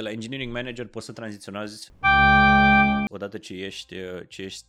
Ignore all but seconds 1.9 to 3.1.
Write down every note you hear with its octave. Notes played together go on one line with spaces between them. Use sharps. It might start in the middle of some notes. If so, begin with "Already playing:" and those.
C#2 G5 D6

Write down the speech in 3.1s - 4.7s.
odată ce ești, ce ești